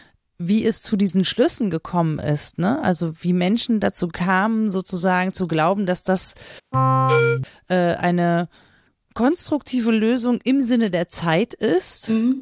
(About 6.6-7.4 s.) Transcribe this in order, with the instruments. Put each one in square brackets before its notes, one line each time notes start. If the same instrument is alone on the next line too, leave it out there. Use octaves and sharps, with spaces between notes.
[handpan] C3 [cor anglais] C4
[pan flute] A#4